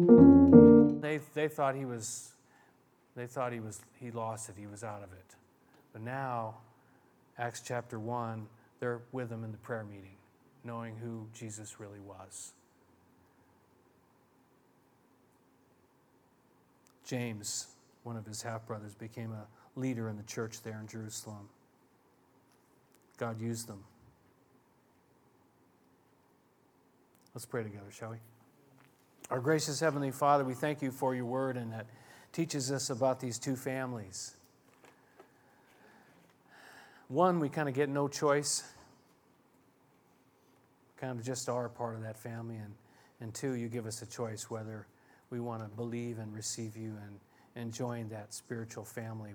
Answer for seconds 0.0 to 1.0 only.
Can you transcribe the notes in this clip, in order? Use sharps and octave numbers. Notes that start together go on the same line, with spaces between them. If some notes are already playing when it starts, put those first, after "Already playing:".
Already playing: F3
A#3
F2 C#4
D3 A#3